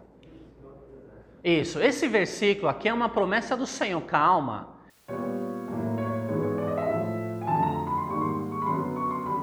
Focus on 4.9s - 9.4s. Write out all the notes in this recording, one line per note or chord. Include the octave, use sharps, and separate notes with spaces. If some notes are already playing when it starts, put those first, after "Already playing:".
A#2 G3 B3 C#5
A2 F#3 A#3
C#5
G#2 E3 G#3 B3 C#5
C#5
D5
D#5
E5
A2 F3 A3
G#5
F2 D3 F#3 A3 A5
A#5
B5
C6
G#2 D#3 G3 A#3 C#6
C6
C#6
B5
F#2 D3 F#3 B3 C6
C#6
C6
D3 G3 B5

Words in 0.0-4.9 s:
diz o Senhor dos Exércitos. Isso, esse versículo aqui é uma promessa do Senhor, calma.